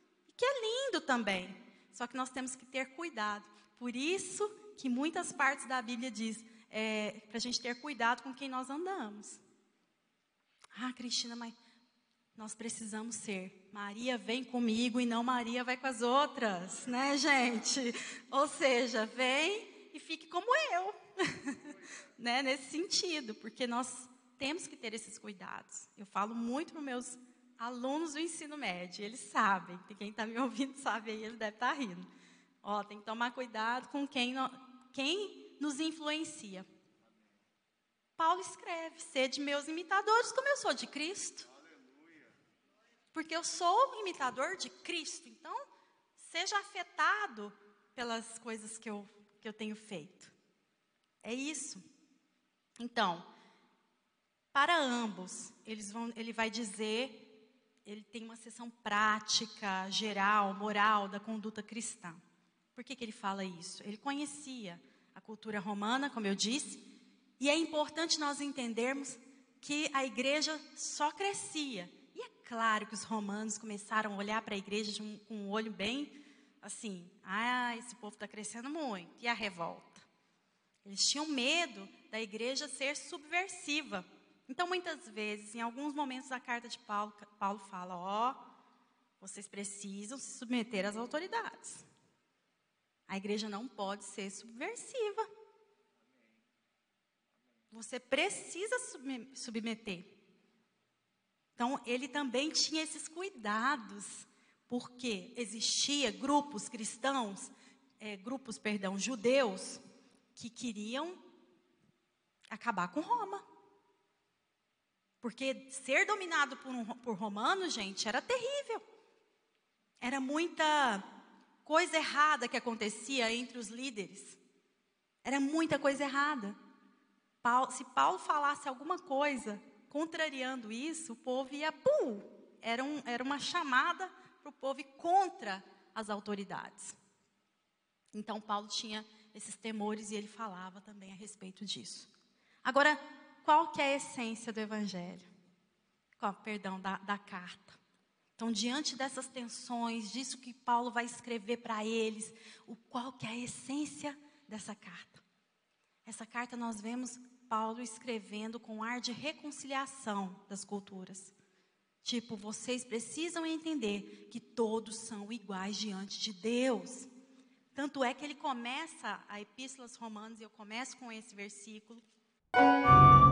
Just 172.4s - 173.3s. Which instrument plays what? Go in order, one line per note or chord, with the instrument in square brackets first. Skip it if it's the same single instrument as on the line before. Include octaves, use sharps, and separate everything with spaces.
[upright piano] C#4 B4 F#5
[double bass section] F#1 C2 B2 [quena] D6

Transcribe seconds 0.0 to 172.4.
que é lindo também. Só que nós temos que ter cuidado. Por isso que muitas partes da Bíblia diz é, para a gente ter cuidado com quem nós andamos. Ah, Cristina, mas nós precisamos ser. Maria vem comigo e não Maria vai com as outras, né, gente? Ou seja, vem e fique como eu, né? Nesse sentido, porque nós temos que ter esses cuidados. Eu falo muito para meus alunos do ensino médio, eles sabem. Quem está me ouvindo sabe aí, ele deve estar tá rindo. Ó, tem que tomar cuidado com quem, quem nos influencia. Paulo escreve: sede meus imitadores, como eu sou de Cristo. Porque eu sou imitador de Cristo. Então, seja afetado pelas coisas que eu, que eu tenho feito. É isso. Então, para ambos, eles vão, ele vai dizer, ele tem uma sessão prática, geral, moral da conduta cristã. Por que, que ele fala isso? Ele conhecia a cultura romana, como eu disse, e é importante nós entendermos que a igreja só crescia. E é claro que os romanos começaram a olhar para a igreja um, com um olho bem assim: ah, esse povo está crescendo muito. E a revolta? Eles tinham medo da igreja ser subversiva. Então, muitas vezes, em alguns momentos da carta de Paulo, Paulo fala: ó, oh, vocês precisam se submeter às autoridades. A igreja não pode ser subversiva. Você precisa submeter. Então, ele também tinha esses cuidados, porque existia grupos cristãos, é, grupos, perdão, judeus, que queriam acabar com Roma. Porque ser dominado por, um, por romanos, gente, era terrível. Era muita coisa errada que acontecia entre os líderes. Era muita coisa errada. Paulo, se Paulo falasse alguma coisa contrariando isso, o povo ia, pum, era, um, era uma chamada para o povo ir contra as autoridades. Então, Paulo tinha esses temores e ele falava também a respeito disso. Agora, qual que é a essência do Evangelho? Qual, perdão, da, da carta. Então, diante dessas tensões, disso que Paulo vai escrever para eles, o qual que é a essência dessa carta? Essa carta nós vemos Paulo escrevendo com ar de reconciliação das culturas. Tipo, vocês precisam entender que todos são iguais diante de Deus. Tanto é que ele começa a Epístola aos Romanos, e eu começo com esse versículo,